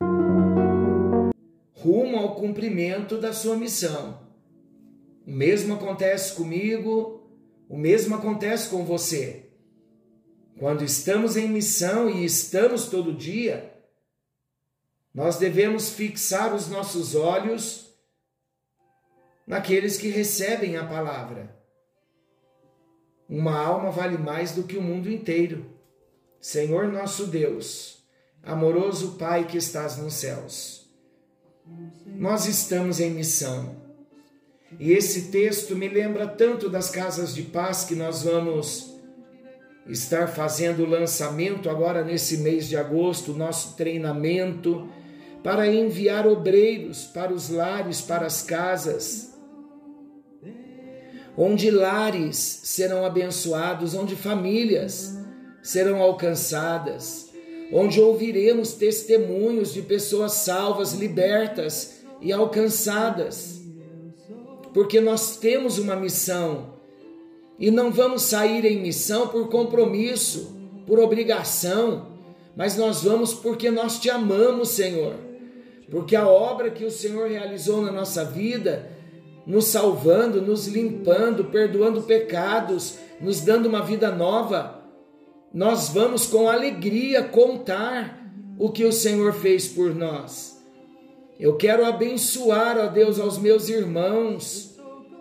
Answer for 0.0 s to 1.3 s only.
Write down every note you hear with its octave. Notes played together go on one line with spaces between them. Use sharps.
F#2 F4
E4
F#2
E4
A#3 F#4
G3
A#3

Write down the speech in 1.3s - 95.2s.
rumo ao cumprimento da sua missão. O mesmo acontece comigo, o mesmo acontece com você. Quando estamos em missão e estamos todo dia, nós devemos fixar os nossos olhos naqueles que recebem a palavra. Uma alma vale mais do que o mundo inteiro. Senhor nosso Deus, amoroso Pai que estás nos céus nós estamos em missão. E esse texto me lembra tanto das casas de paz que nós vamos estar fazendo o lançamento agora nesse mês de agosto, nosso treinamento para enviar obreiros para os lares, para as casas, onde lares serão abençoados, onde famílias serão alcançadas onde ouviremos testemunhos de pessoas salvas, libertas e alcançadas. Porque nós temos uma missão e não vamos sair em missão por compromisso, por obrigação, mas nós vamos porque nós te amamos, Senhor. Porque a obra que o Senhor realizou na nossa vida, nos salvando, nos limpando, perdoando pecados, nos dando uma vida nova, nós vamos com alegria contar o que o Senhor fez por nós. Eu quero abençoar, ó Deus, aos meus irmãos,